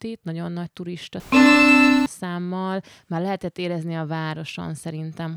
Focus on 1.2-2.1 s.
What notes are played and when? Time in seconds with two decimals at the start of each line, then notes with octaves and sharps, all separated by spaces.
1.32 C4 D4 E6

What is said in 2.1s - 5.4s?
számmal. Már lehetett érezni a városon szerintem,